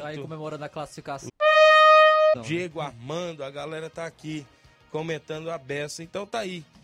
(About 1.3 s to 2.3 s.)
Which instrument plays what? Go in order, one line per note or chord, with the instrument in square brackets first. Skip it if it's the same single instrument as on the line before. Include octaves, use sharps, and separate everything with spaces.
[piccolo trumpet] D#5